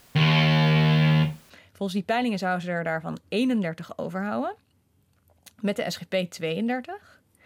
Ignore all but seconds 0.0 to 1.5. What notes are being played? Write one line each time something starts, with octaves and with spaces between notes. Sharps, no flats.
D#2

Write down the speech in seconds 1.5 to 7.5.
Volgens die peilingen zouden ze er daarvan 31 overhouden. Met de SGP 32.